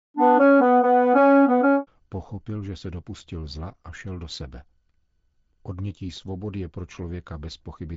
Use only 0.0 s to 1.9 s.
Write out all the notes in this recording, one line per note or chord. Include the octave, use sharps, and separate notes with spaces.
B3 D4
C#4
B3
B3
C#4
B3
C#4